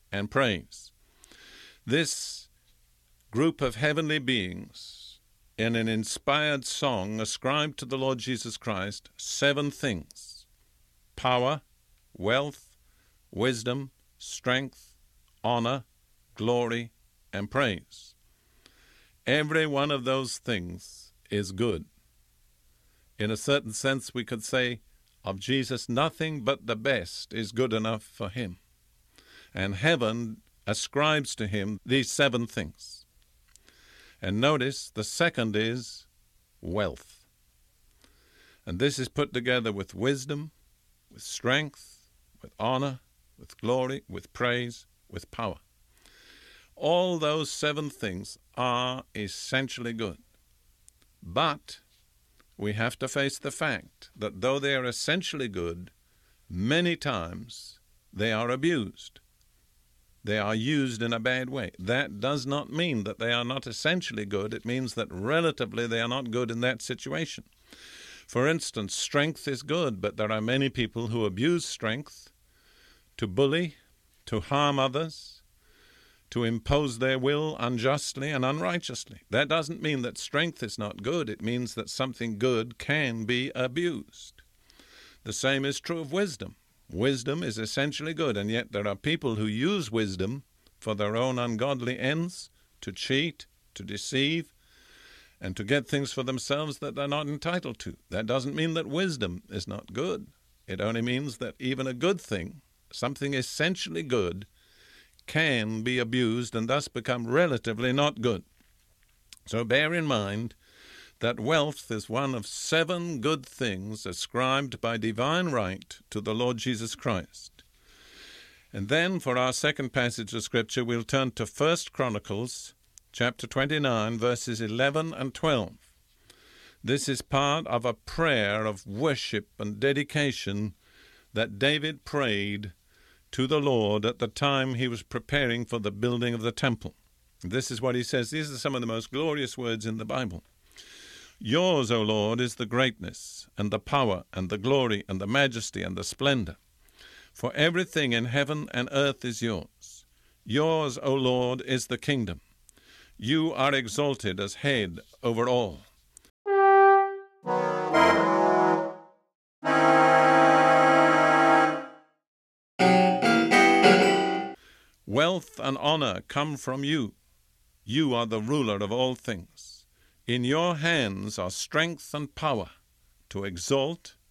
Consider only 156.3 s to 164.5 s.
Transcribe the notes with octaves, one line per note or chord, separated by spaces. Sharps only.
G4
D#3 F#3 B3
F2 A3 E4 A#4 D#5 C6
E3 F#3 G#3
D#3 C4 C#4 D#4 E4
C3 F#3 D#4
A1 A#3 F5
G2 B3 E4 D#5 G5 C#6
G2 D3 F#3 G#3 A#3 F4
C2 F#2 B5